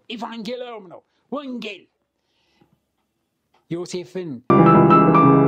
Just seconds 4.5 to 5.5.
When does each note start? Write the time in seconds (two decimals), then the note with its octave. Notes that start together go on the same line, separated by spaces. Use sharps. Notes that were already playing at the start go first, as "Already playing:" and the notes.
Already playing: C#2 G3 D6
4.58 E3
4.66 E6
4.74 C#2
4.90 C#3 E6
5.07 E3
5.15 D6
5.23 C#3